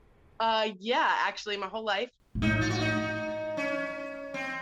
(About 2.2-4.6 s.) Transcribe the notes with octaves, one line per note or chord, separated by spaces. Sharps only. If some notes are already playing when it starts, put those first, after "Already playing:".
A#2
A2 D#4
F4
F#4
D#4
C#4
C4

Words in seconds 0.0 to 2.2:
Uh, yeah, actually, my whole life.